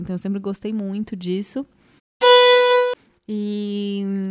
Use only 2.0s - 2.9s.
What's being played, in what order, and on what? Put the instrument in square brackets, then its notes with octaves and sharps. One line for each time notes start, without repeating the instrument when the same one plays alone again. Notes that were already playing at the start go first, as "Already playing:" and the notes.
[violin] B4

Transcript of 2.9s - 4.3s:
E